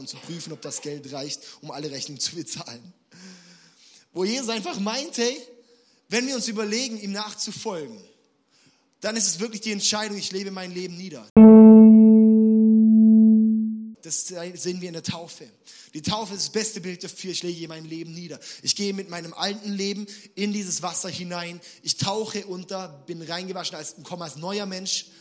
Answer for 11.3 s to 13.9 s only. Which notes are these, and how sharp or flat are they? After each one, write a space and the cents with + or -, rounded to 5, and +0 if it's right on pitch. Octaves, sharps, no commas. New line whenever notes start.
A3 +0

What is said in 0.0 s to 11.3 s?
und zu prüfen, ob das Geld reicht, um alle Rechnungen zu bezahlen? Wo Jesus einfach meint, hey, wenn wir uns überlegen, ihm nachzufolgen, dann ist es wirklich die Entscheidung, ich lebe mein Leben nieder.